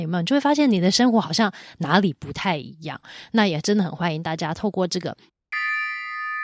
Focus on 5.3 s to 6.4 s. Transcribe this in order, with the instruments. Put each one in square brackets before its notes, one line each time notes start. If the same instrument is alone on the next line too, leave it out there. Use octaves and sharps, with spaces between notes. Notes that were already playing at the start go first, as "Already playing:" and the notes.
[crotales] D#6 A6 B6 C7 D7